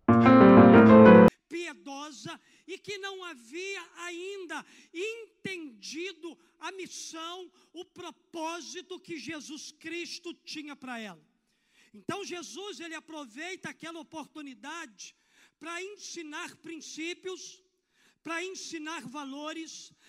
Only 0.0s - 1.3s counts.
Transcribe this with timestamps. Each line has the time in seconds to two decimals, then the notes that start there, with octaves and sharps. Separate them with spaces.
0.08 A#2
0.26 C4
0.41 G3
0.57 A#2
0.73 A2 A#4
0.89 A3 C5
1.05 F#3 B4